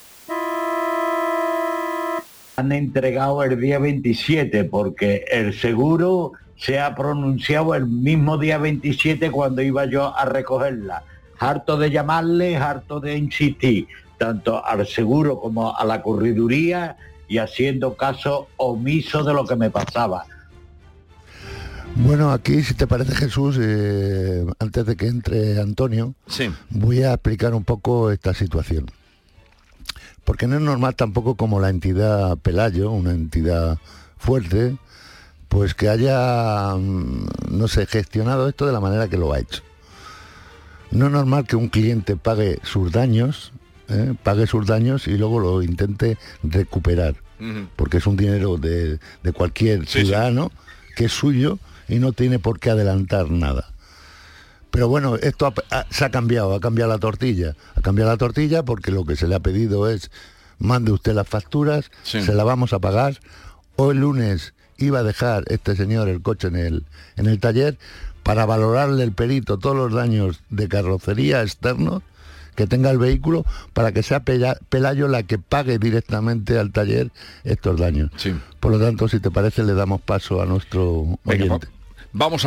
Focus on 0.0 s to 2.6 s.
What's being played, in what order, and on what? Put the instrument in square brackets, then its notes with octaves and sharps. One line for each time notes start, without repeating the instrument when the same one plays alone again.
[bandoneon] E4 F4 D#5 E5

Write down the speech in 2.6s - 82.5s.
han entregado el día 27 porque el seguro se ha pronunciado el mismo día 27 cuando iba yo a recogerla. Harto de llamarle, harto de insistir, tanto al seguro como a la corriduría y haciendo caso omiso de lo que me pasaba. Bueno, aquí, si te parece Jesús, eh, antes de que entre Antonio, Sí. voy a explicar un poco esta situación. Porque no es normal tampoco como la entidad Pelayo, una entidad fuerte, pues que haya, mm, no sé, gestionado esto de la manera que lo ha hecho. No es normal que un cliente pague sus daños, ¿eh? pague sus daños y luego lo intente recuperar porque es un dinero de, de cualquier ciudadano que es suyo y no tiene por qué adelantar nada. Pero bueno, esto ha- ha- se ha cambiado, ha cambiado la tortilla. Ha cambiado la tortilla porque lo que se le ha pedido es, mande usted las facturas, se la vamos a pagar. Hoy lunes iba a dejar este señor el coche en el, en el taller para valorarle el perito todos los daños de carrocería externos que tenga el vehículo para que sea Pela- Pelayo la que pague directamente al taller estos daños. Por lo tanto, si te parece, le damos paso a nuestro oyente. Vamos,